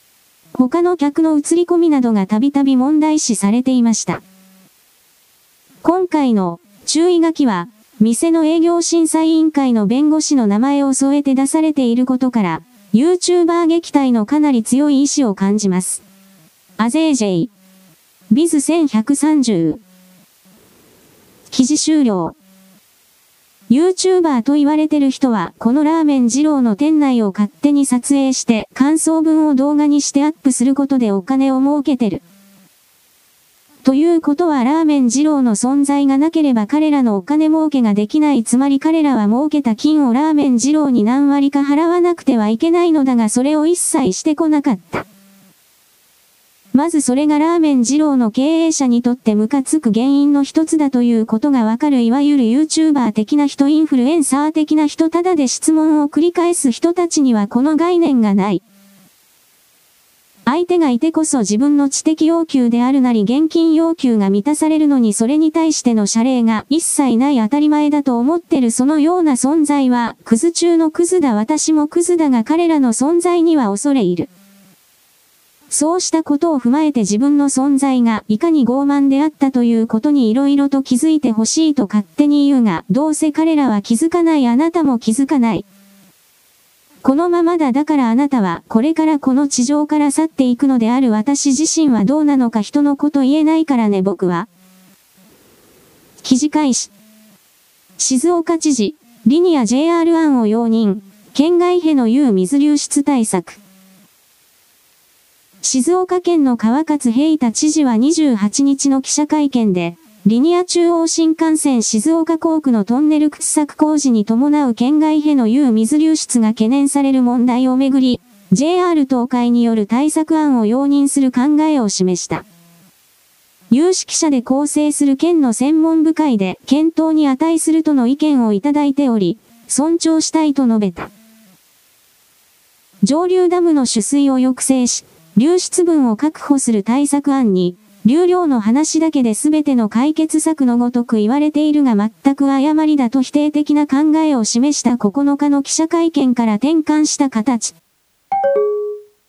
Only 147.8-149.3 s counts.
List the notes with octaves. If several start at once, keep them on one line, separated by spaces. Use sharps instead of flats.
G5
C#5
G#4